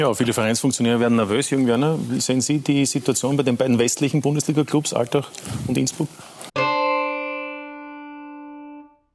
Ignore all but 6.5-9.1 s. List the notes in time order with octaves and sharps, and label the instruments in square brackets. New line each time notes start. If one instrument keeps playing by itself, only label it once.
[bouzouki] D4 C5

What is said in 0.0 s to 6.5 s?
Ja, viele Vereinsfunktionäre werden nervös. Jürgen Werner, wie sehen Sie die Situation bei den beiden westlichen Bundesliga-Clubs, Altach und Innsbruck?